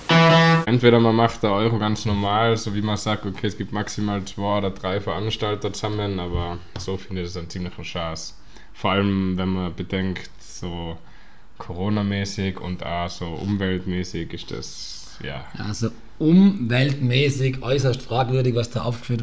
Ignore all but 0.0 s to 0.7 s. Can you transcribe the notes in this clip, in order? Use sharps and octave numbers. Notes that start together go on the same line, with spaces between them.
E3
E3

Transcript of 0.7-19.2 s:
Entweder man macht der Euro ganz normal, so wie man sagt, okay, es gibt maximal zwei oder drei Veranstalter zusammen, aber so finde ich das ein ziemlicher Chance. Vor allem, wenn man bedenkt, so Corona-mäßig und auch so umweltmäßig ist das, ja, Also umweltmäßig äußerst fragwürdig, was da aufgeführt